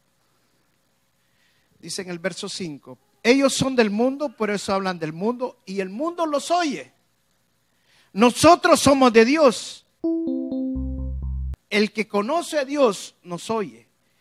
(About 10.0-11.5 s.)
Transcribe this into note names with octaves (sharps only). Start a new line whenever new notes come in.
E4
C4
C4
C2
C2
C2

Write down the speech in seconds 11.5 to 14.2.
El que conoce a Dios nos oye